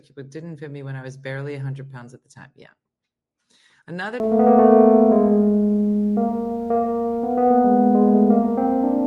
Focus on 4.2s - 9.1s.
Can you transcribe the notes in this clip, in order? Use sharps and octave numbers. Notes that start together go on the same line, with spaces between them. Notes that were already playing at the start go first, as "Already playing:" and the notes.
Already playing: A3
A#3
B3
A#3
A3
G#3
A#3
A#3
B3
B3
A#3
G#3
G#3
A3
A#3
C4
D4